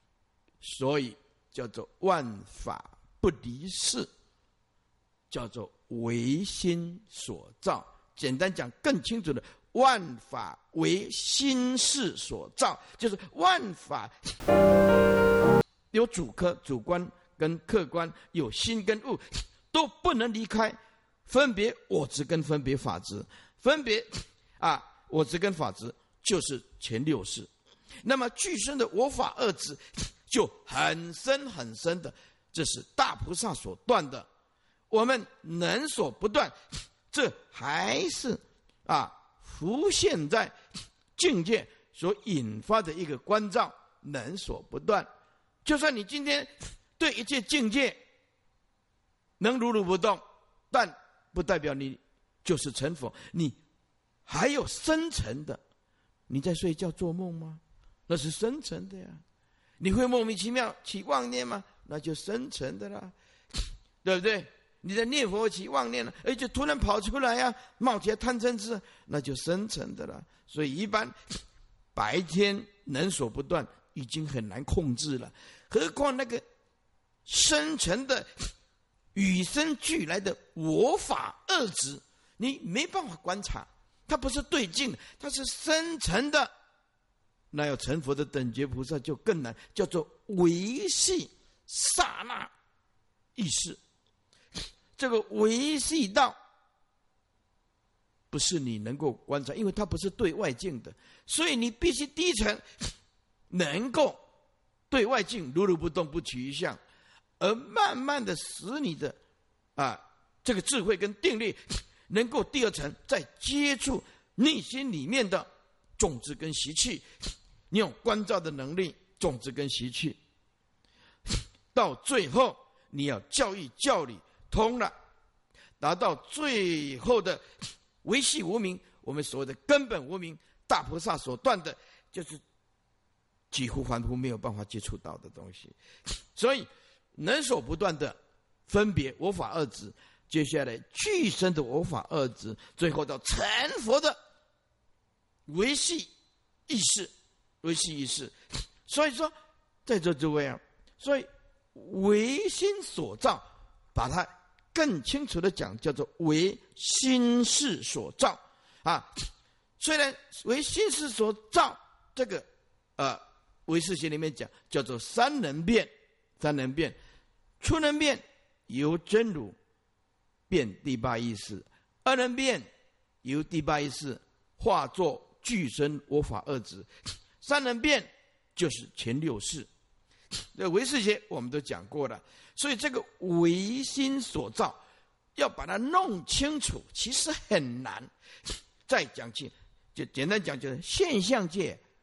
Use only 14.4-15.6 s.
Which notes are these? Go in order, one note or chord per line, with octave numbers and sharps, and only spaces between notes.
G2 E3 G3 D4 F4 D5
C5
A#4
C5
A#4
C3 E3 G3 A#3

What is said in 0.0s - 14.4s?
所以叫做万法不离事，叫做唯心所造。简单讲，更清楚的，万法为心事所造，就是万法